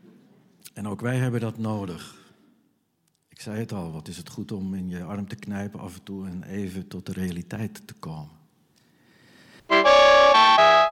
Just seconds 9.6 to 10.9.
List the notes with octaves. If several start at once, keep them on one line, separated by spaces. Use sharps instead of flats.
G3 E4 C6
C#5 D5 G#5
G5 A5 C#6
E5 G#5 D#6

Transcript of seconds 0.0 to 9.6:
En ook wij hebben dat nodig. Ik zei het al, wat is het goed om in je arm te knijpen af en toe en even tot de realiteit te komen.